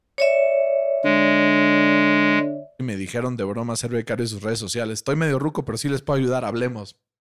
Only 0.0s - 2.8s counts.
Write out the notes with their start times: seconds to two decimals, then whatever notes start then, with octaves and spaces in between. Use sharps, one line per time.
0.18 C#5 D5 E5
1.04 D3 G#3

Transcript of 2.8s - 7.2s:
y me dijeron de broma ser becario en sus redes sociales. Estoy medio ruco, pero sí les puedo ayudar. Hablemos.